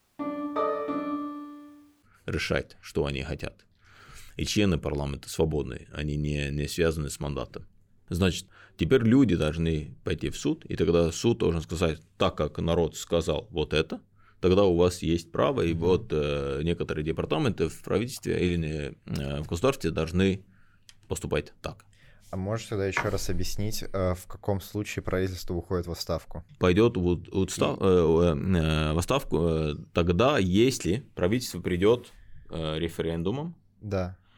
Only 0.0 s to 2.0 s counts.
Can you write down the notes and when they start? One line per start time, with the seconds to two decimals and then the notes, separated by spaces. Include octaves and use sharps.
0.19 D4
0.56 A4 D5 D#5 D#6
0.88 D4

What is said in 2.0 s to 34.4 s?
решать, что они хотят. И члены парламента свободные, они не, не связаны с мандатом. Значит, теперь люди должны пойти в суд, и тогда суд должен сказать, так как народ сказал вот это, тогда у вас есть право, и вот э, некоторые департаменты в правительстве или э, в государстве должны поступать так. А можешь тогда еще раз объяснить, э, в каком случае правительство уходит в отставку? Пойдет в, отстав, э, э, в отставку тогда, если правительство придет референдумом, да.